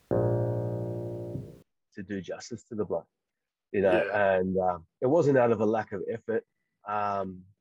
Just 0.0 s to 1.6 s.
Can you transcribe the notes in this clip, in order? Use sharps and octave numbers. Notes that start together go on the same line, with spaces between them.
A#1 G#2